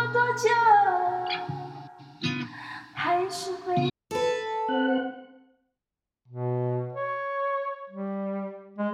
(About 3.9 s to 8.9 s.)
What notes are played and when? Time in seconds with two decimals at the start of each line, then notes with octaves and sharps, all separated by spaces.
4.11 A4 B4
4.68 C4 F#5
6.28 B2
6.93 C#5
7.90 G3
8.78 G#3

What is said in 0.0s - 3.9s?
多久，还是会